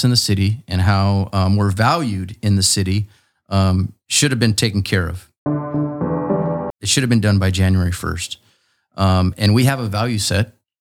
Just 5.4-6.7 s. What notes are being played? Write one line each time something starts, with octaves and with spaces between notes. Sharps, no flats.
D3
D3
E2
G3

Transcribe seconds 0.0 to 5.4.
and the city and how um, we're valued in the city um, should have been taken care of.